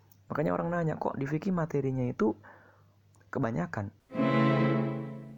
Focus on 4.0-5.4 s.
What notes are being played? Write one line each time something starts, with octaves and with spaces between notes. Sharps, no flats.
C#3 E3 A3 C4 E4